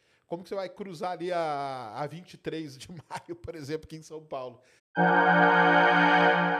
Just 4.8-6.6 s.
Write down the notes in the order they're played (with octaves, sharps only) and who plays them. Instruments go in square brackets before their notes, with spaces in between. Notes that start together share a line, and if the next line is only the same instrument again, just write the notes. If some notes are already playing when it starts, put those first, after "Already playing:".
[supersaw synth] F3 D4 A#4 F#5 G#5 G6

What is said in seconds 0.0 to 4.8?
Como que você vai cruzar ali a, a 23 de maio, por exemplo, aqui em São Paulo?